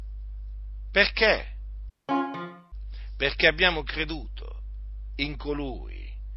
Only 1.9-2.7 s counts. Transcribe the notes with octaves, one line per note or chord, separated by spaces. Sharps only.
C#4 F4
F3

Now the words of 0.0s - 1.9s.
Perché?